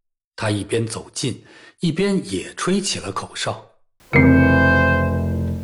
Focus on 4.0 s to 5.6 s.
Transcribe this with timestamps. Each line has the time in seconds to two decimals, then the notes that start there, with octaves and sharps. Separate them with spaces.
4.13 F1 C#3 E3 C4 A#4 C5 C#7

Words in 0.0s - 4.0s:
他一边走近，一边也吹起了口哨。